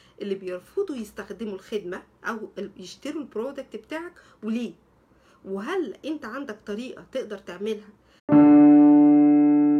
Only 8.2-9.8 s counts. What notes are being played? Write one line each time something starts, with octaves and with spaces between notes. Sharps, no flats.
D3 D4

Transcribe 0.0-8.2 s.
اللي بيرفضوا يستخدموا الخدمة أو يشتروا ال product بتاعك وليه؟ وهل أنت عندك طريقة تقدر تعملها؟